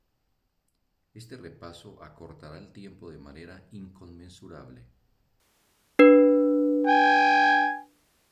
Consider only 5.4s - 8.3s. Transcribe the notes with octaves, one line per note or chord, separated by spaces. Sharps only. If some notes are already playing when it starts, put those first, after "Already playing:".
D4 B4
G5 G#5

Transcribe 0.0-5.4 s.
Este repaso acortará el tiempo de manera inconmensurable